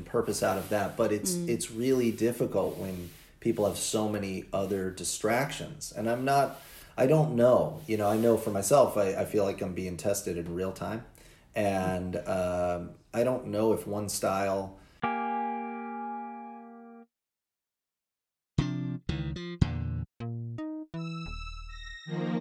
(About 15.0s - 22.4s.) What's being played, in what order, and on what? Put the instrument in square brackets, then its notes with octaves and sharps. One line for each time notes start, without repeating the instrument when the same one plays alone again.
[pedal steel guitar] A#3 G4 [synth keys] G#5
[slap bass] C3 F3 D4
C#2 D#3 E3
F3
E2 A#2 D3
[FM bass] A#2
D#4
[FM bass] E3 [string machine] E6
[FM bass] D#1
[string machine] A#6
D#3 F3 A#3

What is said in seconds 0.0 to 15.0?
purpose out of that. But it's mm. it's really difficult when people have so many other distractions. And i'm not I don't know. You know, I know for myself, I, I feel like I'm being tested in real time. And um, I don't know if one style